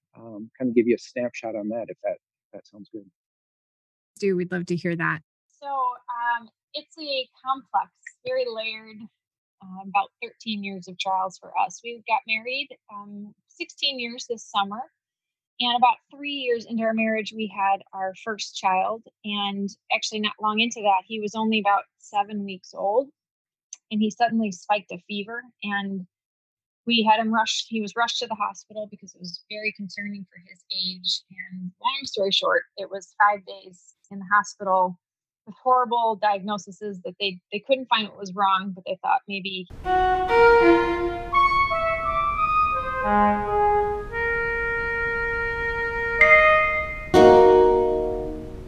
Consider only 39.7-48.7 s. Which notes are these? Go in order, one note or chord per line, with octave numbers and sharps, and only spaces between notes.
F#4
A#4
F4
C#6
E5
D6
D#6
C5
G#3
G#4
A#4
D#5 C7
A#3 D#4 F#4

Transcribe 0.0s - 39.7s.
um, kind of give you a snapshot on that, if that if that sounds good. Do we'd love to hear that. So um, it's a complex, very layered. Uh, about 13 years of trials for us. We got married um, 16 years this summer, and about three years into our marriage, we had our first child. And actually, not long into that, he was only about seven weeks old. And he suddenly spiked a fever. And we had him rushed. He was rushed to the hospital because it was very concerning for his age. And long story short, it was five days in the hospital with horrible diagnoses that they they couldn't find what was wrong, but they thought maybe